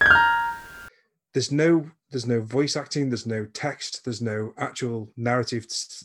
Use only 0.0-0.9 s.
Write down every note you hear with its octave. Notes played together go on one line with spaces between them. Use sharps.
A#5 F6 G6 G#6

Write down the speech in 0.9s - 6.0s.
there's no there's no voice acting there's no text there's no actual narrative